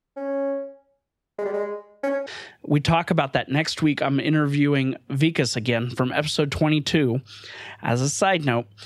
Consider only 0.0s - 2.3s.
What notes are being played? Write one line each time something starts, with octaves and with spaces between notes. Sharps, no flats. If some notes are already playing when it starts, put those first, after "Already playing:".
C#4
G#3
G3
G#3
C#4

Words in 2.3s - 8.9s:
We talk about that next week. I'm interviewing Vikas again from episode 22. As a side note,